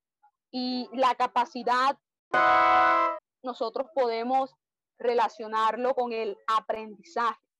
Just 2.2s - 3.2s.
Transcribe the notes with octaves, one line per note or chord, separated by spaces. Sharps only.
E4 C5 D#5 F#5